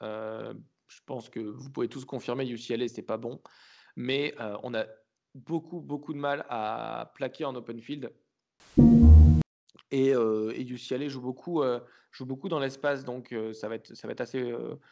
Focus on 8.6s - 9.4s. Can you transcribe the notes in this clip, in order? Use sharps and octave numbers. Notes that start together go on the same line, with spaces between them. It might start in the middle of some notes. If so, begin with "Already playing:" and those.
D#3 A#3 C#4
D#2
D#3